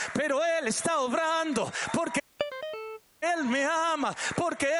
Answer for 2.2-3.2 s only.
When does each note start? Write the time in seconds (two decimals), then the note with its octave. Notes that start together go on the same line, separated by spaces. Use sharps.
2.41 D5
2.52 C5
2.63 D#5
2.73 A4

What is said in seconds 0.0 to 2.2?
pero Él está obrando, porque